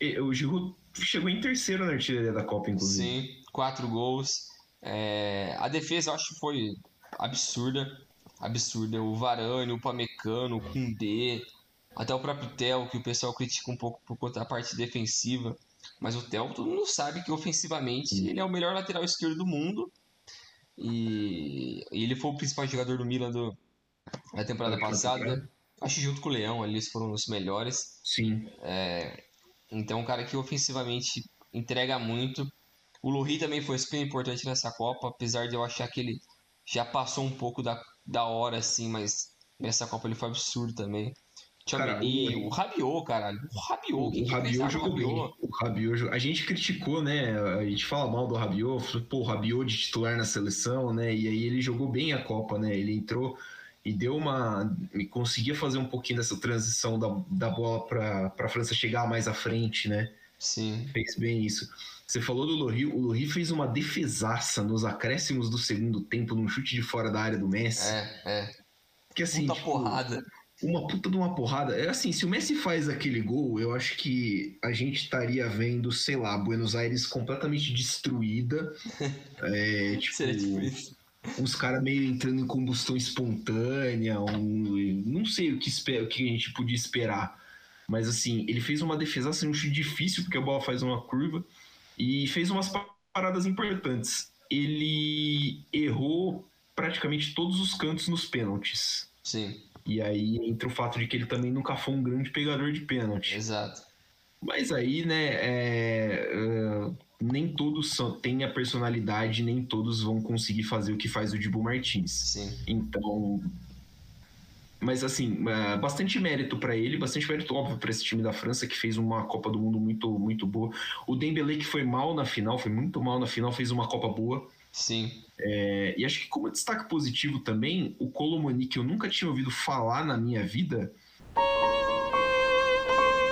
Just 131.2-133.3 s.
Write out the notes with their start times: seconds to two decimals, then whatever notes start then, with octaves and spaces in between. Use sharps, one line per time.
131.37 C#5 A#5
131.56 C6
131.62 A#5
131.88 C6
132.13 C5 C#6
132.89 C5 C6
132.98 C#6
133.07 C6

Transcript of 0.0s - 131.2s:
o Giroud chegou em terceiro na artilharia da Copa, inclusive. Sim, quatro gols. É, a defesa eu acho que foi absurda. Absurda. O Varane, o Pamecano, o Koundé, até o próprio Theo, que o pessoal critica um pouco por conta da parte defensiva. Mas o Theo, todo mundo sabe que ofensivamente Sim. ele é o melhor lateral esquerdo do mundo. E, e ele foi o principal jogador do Milan do, na temporada passada. Acho que junto com o Leão ali eles foram os melhores. Sim. É, então, um cara que ofensivamente entrega muito. O Lohri também foi super importante nessa Copa, apesar de eu achar que ele já passou um pouco da, da hora, assim, mas nessa Copa ele foi absurdo também. Tchouameni, o, o Rabiot, caralho. O Rabiot, o, o Rabiot jogou bem. O Rabiot, a gente criticou, né? A gente fala mal do Rabiot, pô, o Rabiot de titular na seleção, né? E aí ele jogou bem a Copa, né? Ele entrou e deu uma. e conseguia fazer um pouquinho dessa transição da, da bola para a França chegar mais à frente, né? Sim. Fez bem isso. Você falou do Lohri, o Lohri fez uma defesaça nos acréscimos do segundo tempo, num chute de fora da área do Messi. É, é. Que assim. Puta tipo, porrada. uma puta de uma porrada. É assim, se o Messi faz aquele gol, eu acho que a gente estaria vendo, sei lá, Buenos Aires completamente destruída. é, tipo, Seria tipo isso. Uns caras meio entrando em combustão espontânea, um, não sei o que, espera, o que a gente podia esperar. Mas assim, ele fez uma defesa assim, um chute difícil, porque a bola faz uma curva, e fez umas paradas importantes. Ele errou praticamente todos os cantos nos pênaltis. Sim. E aí entra o fato de que ele também nunca foi um grande pegador de pênalti. Exato. Mas aí, né, é, é, nem todos são, têm a personalidade, nem todos vão conseguir fazer o que faz o Dibu Martins. Sim. Então. Mas assim, é, bastante mérito para ele, bastante mérito óbvio para esse time da França que fez uma Copa do Mundo muito muito boa. O Dembélé que foi mal na final, foi muito mal na final, fez uma Copa boa. Sim. É, e acho que como destaque positivo também, o Colomani, que eu nunca tinha ouvido falar na minha vida,